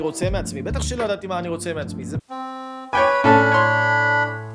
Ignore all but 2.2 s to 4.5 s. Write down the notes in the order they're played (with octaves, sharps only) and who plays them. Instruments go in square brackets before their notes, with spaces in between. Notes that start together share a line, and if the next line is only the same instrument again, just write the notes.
[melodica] C4
[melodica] B4 B5 [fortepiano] C#5 G5 G#5 [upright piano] D6
[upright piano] A2 G#5 A5 [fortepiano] C#4 A4 [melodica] D4 B5
[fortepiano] C#5 C6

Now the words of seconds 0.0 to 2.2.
רוצה מעצמי. בטח שלא ידעתי מה אני רוצה מעצמי. זה,